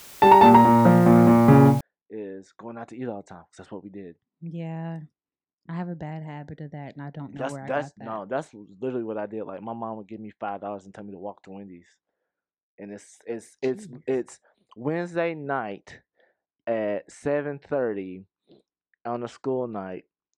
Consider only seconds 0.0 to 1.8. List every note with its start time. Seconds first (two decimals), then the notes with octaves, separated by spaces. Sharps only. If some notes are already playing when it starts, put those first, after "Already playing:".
0.22 G3 A5
0.31 A#5
0.41 A#2 A5
0.54 A#5
0.65 A#2
0.85 F3
1.06 A#2
1.27 A#2
1.48 C#3